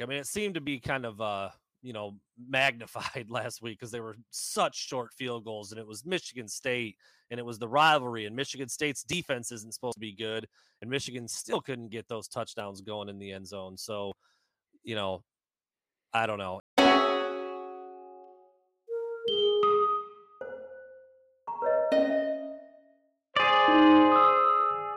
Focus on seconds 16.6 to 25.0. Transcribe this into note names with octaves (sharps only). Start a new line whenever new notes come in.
C#4 F#4 G#4 E5
A#4
G#4 G7
D#6
C5
A#5 C#6
B4 C#5 D#5
C#4 D#5
E5
G#4 C5 D5
D#4
D#6 E6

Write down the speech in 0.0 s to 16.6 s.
I mean, it seemed to be kind of uh, you know, magnified last week because they were such short field goals and it was Michigan State and it was the rivalry and Michigan State's defense isn't supposed to be good and Michigan still couldn't get those touchdowns going in the end zone. So, you know, I don't know.